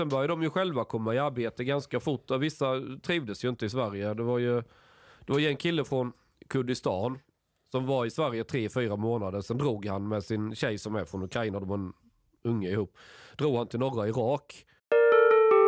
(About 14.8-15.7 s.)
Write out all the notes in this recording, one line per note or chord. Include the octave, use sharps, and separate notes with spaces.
A#4 D5
A4
A4
G4